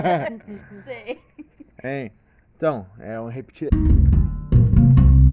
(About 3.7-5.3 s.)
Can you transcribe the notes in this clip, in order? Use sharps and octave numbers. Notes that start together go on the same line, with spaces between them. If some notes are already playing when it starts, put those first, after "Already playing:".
D#4
F1 C#2
D3
G2 A#2
C3 A#3
C2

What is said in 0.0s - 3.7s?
sei. Hein? Então, é um repti